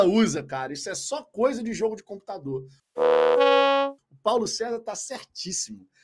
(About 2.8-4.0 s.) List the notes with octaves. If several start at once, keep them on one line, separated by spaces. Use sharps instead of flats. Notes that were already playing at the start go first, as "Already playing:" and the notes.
D#2 B4
C#4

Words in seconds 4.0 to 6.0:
O Paulo César tá certíssimo.